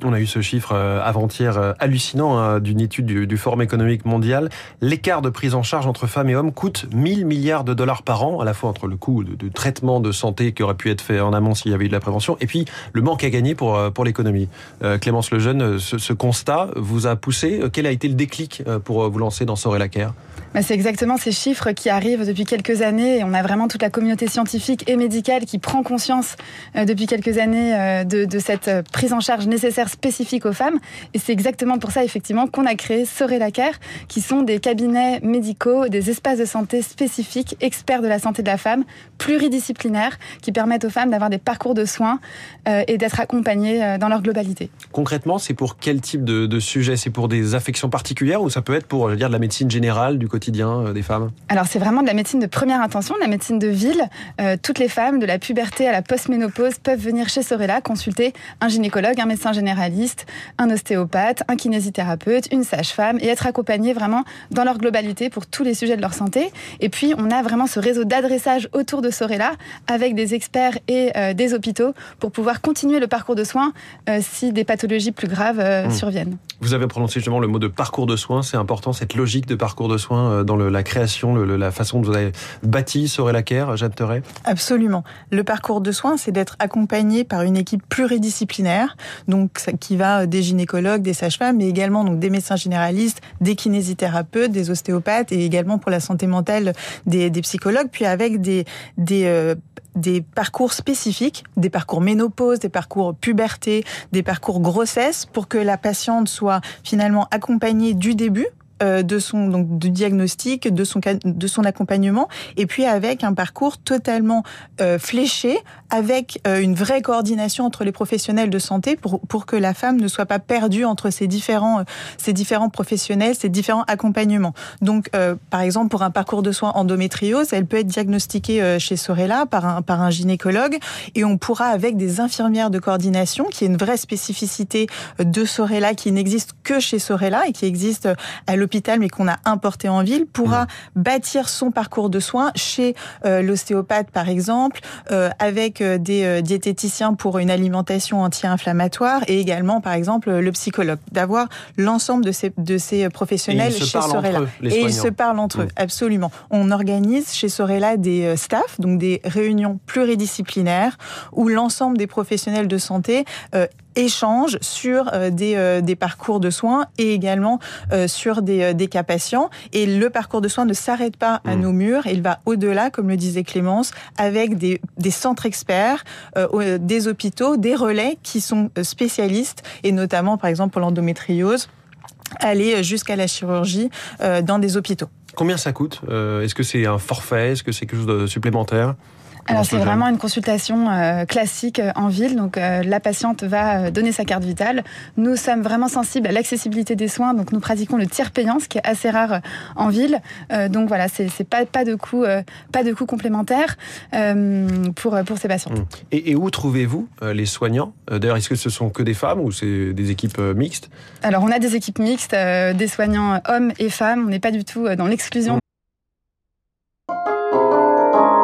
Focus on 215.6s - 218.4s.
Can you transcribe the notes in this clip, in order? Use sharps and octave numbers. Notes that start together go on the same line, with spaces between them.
F4
G#4 F5
C3 E4
D4
A#4
G#3 C#4 C5 A#5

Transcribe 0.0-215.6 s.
On a eu ce chiffre euh, avant-hier euh, hallucinant hein, d'une étude du, du, Forum économique mondial. L'écart de prise en charge entre femmes et hommes coûte 1000 milliards de dollars par an, à la fois entre le coût de, de traitement de santé qui aurait pu être fait en amont s'il y avait eu de la prévention, et puis le manque à gagner pour pour l'économie. Euh, Clémence Lejeune, ce, ce constat vous a poussé? Quel a été le déclic pour vous lancer dans Care bah, c'est exactement ces chiffres qui arrivent depuis quelques années. On a vraiment toute la communauté scientifique et médicale qui prend conscience euh, depuis quelques années euh, de, de, cette euh, prise en charge nécessaire spécifique aux femmes. Et c'est exactement pour ça, effectivement, qu'on a créé Sorella Care, qui sont des cabinets médicaux, des espaces de santé spécifiques, experts de la santé de la femme, pluridisciplinaires, qui permettent aux femmes d'avoir des parcours de soins et d'être accompagnées dans leur globalité. Concrètement, c'est pour quel type de, de sujet? C'est pour des affections particulières ou ça peut être pour, je veux dire, de la médecine générale, du quotidien euh, des femmes Alors c'est vraiment de la médecine de première intention, de la médecine de ville. Euh, toutes les femmes, de la puberté à la post-ménopause, peuvent venir chez Sorella consulter un gynécologue, un médecin généraliste, un ostéopathe, un kinésithérapeute, une sage-femme et être accompagnées vraiment dans leur globalité pour tous les sujets de leur santé. Et puis on a vraiment ce réseau d'adressage autour de Sorella avec des experts et euh, des hôpitaux pour pouvoir continuer le parcours de soins euh, si des pathologies plus graves mmh. surviennent. Vous avez prononcé justement le mot de parcours de soins, c'est important cette logique de parcours de soins euh, dans la création, la façon dont vous avez bâti Sorella Care, Jeanne Absolument. Le parcours de soins, c'est d'être accompagné par une équipe pluridisciplinaire, donc qui va des gynécologues, des sages-femmes, mais également donc des médecins généralistes, des kinésithérapeutes, des ostéopathes et également pour la santé mentale des, psychologues, puis avec des euh, des parcours spécifiques, des parcours ménopause, des parcours puberté, des parcours grossesse, pour que la patiente soit finalement accompagnée du début euh, de son donc du diagnostic, de son de son accompagnement, et puis avec un parcours totalement euh, fléché, avec euh, une vraie coordination entre les professionnels de santé pour pour que la femme ne soit pas perdue entre ces différents euh, ces différents professionnels, ces différents accompagnements. Donc, euh, par exemple, pour un parcours de soins endométriose, elle peut être diagnostiquée chez Sorella par un par un gynécologue, et on pourra avec des infirmières de coordination, qui est une vraie spécificité de Sorella qui n'existe que chez Sorella et qui existe à l'hôpital mais qu'on a importé en ville pourra mmh. bâtir son parcours de soins chez euh, l'ostéopathe par exemple euh, avec des euh, diététiciens pour une alimentation anti-inflammatoire et également par exemple le psychologue d'avoir l'ensemble de ces de ces professionnels chez Sorella eux, et ils se parlent entre mmh. eux absolument on organise chez Sorella des staffs donc des réunions pluridisciplinaires où l'ensemble des professionnels de santé euh, échange sur euh, des, euh, des parcours de soins et également euh, sur des, euh, des cas patients. Et le parcours de soins ne s'arrête pas à mmh. nos murs, il va au-delà, comme le disait Clémence, avec des, des centres experts, euh, des hôpitaux, des relais qui sont spécialistes, et notamment par exemple pour l'endométriose aller jusqu'à la chirurgie euh, dans des hôpitaux. Combien ça coûte? Euh, Est-ce que c'est un forfait? Est-ce que c'est quelque chose de supplémentaire? Alors c'est vraiment une consultation euh, classique euh, en ville. Donc euh, la patiente va donner sa carte vitale. Nous sommes vraiment sensibles à l'accessibilité des soins. Donc nous pratiquons le tiers payant, ce qui est assez rare en ville. Donc voilà, c'est pas pas de coût pas de coût complémentaire pour pour ces patientes. Mmh. Et, et où trouvez-vous les soignants? D'ailleurs, est-ce que ce sont que des femmes ou c'est des équipes mixtes? Alors on a des équipes mixtes, des soignants hommes et femmes. On n'est pas du tout dans l'exclusion mmh.